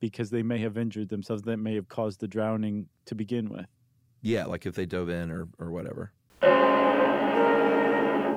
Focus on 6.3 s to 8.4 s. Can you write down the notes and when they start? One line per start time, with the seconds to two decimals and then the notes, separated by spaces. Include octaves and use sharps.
6.43 D2 C#3 C5 C#5
7.34 A#4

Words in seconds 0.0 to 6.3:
because they may have injured themselves. That may have caused the drowning to begin with. Yeah, like if they dove in or, or whatever.